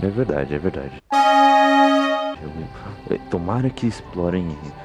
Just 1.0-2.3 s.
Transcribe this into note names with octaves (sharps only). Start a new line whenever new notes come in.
C#4 D#5 G#5